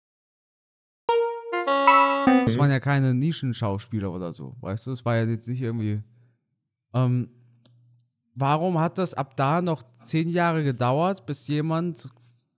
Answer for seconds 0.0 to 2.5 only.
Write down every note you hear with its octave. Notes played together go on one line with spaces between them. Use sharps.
A#4
F4
C#4
B5 C#6 E6
B3 C4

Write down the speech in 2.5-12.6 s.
das waren ja keine Nischenschauspieler oder so. Weißt du, das war ja jetzt nicht irgendwie. Ähm, warum hat das ab da noch zehn Jahre gedauert, bis jemand